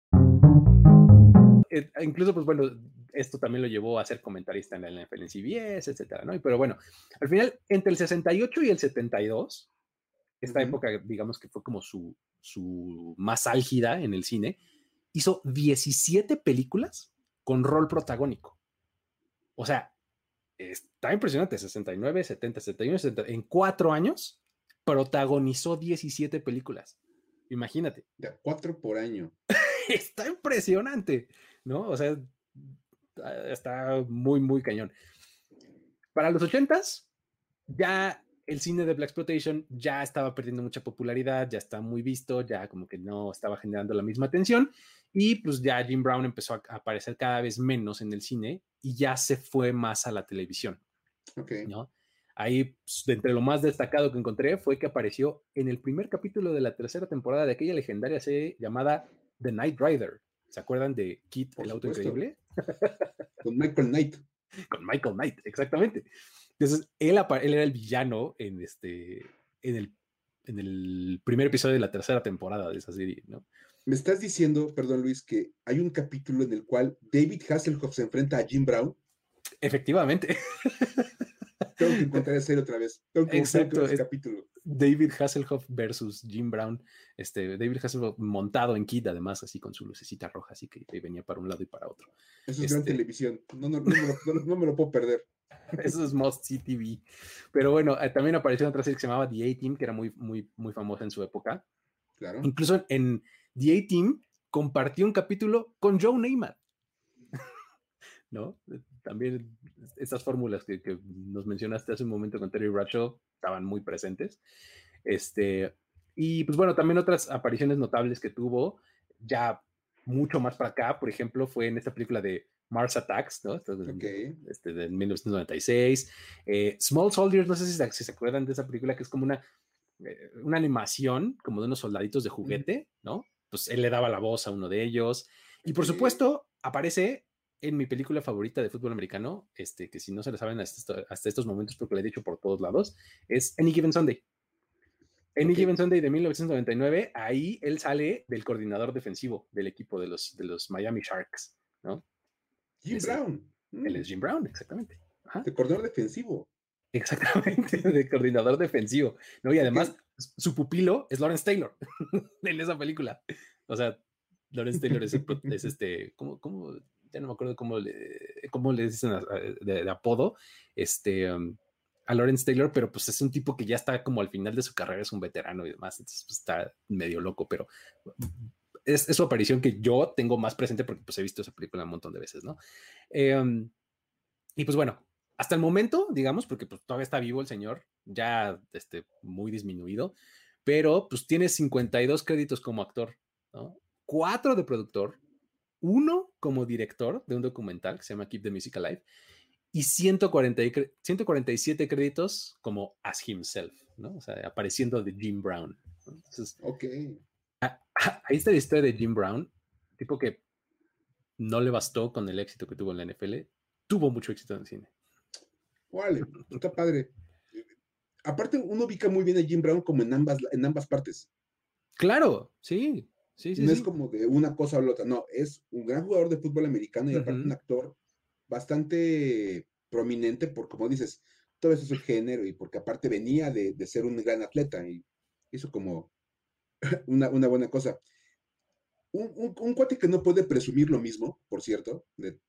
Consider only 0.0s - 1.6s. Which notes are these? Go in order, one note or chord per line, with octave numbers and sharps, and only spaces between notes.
F#2 C3
F#1 D3 D#3
A#1
D#3 F#3 G#3
D2 G#2
B2 F#3 G#3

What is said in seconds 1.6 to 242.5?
Eh, incluso, pues bueno, esto también lo llevó a ser comentarista en la NFL en CBS, etcétera, ¿no? Pero bueno, al final, entre el 68 y el 72, esta época, digamos que fue como su, su más álgida en el cine, hizo 17 películas con rol protagónico. O sea, está impresionante, 69, 70, 71, 70, en cuatro años protagonizó 17 películas. Imagínate. De cuatro por año. está impresionante, ¿no? O sea, está muy, muy cañón. Para los ochentas, ya el cine de Black Exploitation ya estaba perdiendo mucha popularidad, ya está muy visto, ya como que no estaba generando la misma atención y pues ya Jim Brown empezó a aparecer cada vez menos en el cine y ya se fue más a la televisión. Ok. ¿no? Ahí, pues, entre lo más destacado que encontré fue que apareció en el primer capítulo de la tercera temporada de aquella legendaria serie llamada The Night Rider. ¿Se acuerdan de Kit, el auto increíble? Con Michael Knight. Con Michael Knight, exactamente. Entonces, él, él era el villano en, este, en, el, en el primer episodio de la tercera temporada de esa serie, ¿no? Me estás diciendo, perdón Luis, que hay un capítulo en el cual David Hasselhoff se enfrenta a Jim Brown. Efectivamente. Tengo que encontrar serie otra vez. Tengo que Exacto. Ese capítulo. David Hasselhoff versus Jim Brown. Este, David Hasselhoff montado en Kid, además, así con su lucecita roja, así que venía para un lado y para otro. Eso es gran este televisión. No, no, no, me lo puedo perder. Eso es Most TV. Pero bueno, eh, también apareció otra serie que se llamaba The A-Team, que era muy, muy, muy famosa en su época. Claro. Incluso en The A-Team compartió un capítulo con Joe Neymar. ¿No? También estas fórmulas que, nos mencionaste hace un momento con Terry Bradshaw estaban muy presentes. Este, y pues bueno, también otras apariciones notables que tuvo, ya mucho más para acá, por ejemplo, fue en esta película de Mars Attacks, ¿no? Este, de 1996. Eh, Small Soldiers, no sé si, se acuerdan de esa película que es como una, eh, una animación, como de unos soldaditos de juguete, ¿no? Pues él le daba la voz a uno de ellos. Y por supuesto, aparece en mi película favorita de fútbol americano, este, que si no se lo saben hasta, estos momentos, porque lo he dicho por todos lados, es Any Given Sunday. Any Given Sunday de 1999, ahí él sale del coordinador defensivo del equipo de los, de los Miami Sharks, ¿no? Jim Brown. Él es Jim Brown, exactamente. De coordinador defensivo. Exactamente, de coordinador defensivo. ¿no? Y además, su pupilo es Lawrence Taylor en esa película. O sea, Lawrence Taylor es, este, ¿cómo, ¿cómo, Ya no me acuerdo cómo le, cómo le dicen de, apodo este, um, a Lawrence Taylor, pero pues es un tipo que ya está como al final de su carrera, es un veterano y demás, entonces pues, está medio loco, pero es, su aparición que yo tengo más presente porque pues he visto esa película un montón de veces, ¿no? Em, y pues bueno, hasta el momento, digamos, porque pues todavía está vivo el señor, ya este, muy disminuido, pero pues tiene 52 créditos como actor, ¿no? Cuatro de productor, uno como director de un documental que se llama Keep the Music Alive y 140, 147 créditos como as himself, ¿no? O sea, apareciendo de Jim Brown. Entonces, ok. ahí está la historia de Jim Brown, tipo que no le bastó con el éxito que tuvo en la NFL, tuvo mucho éxito en el cine. Vale, está padre. Aparte, uno ubica muy bien a Jim Brown como en ambas, en ambas partes. Claro, sí, sí, sí. No es como de una cosa o la otra, no, es un gran jugador de fútbol americano y aparte un actor bastante prominente por, como dices, todo eso es el género y porque aparte venía de, de ser un gran atleta y hizo como una, buena cosa. Un, cuate que no puede presumir lo mismo, por cierto, de,